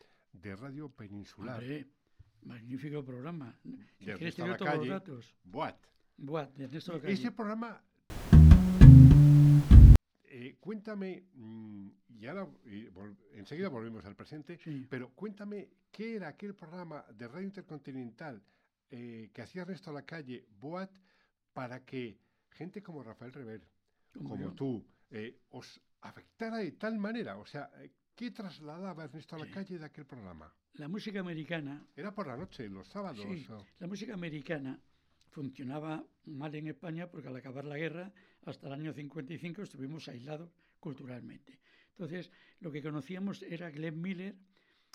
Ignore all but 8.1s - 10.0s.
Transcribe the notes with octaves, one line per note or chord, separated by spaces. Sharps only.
D#2
F#3
D#2 C3
D3
F#1 B1